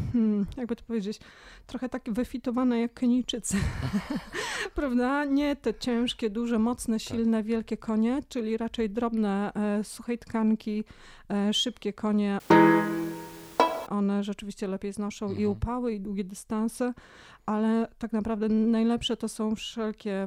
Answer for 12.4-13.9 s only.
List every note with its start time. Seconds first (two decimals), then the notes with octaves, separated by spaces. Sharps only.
12.50 E3 G#3 D#4
13.60 E4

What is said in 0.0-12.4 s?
hmm, jakby to powiedzieć, trochę takie wyfitowane jak Kenijczycy, prawda? Nie te ciężkie, duże, mocne, tak. silne, tak. wielkie konie, czyli raczej drobne, e, suchej tkanki, e, szybkie konie,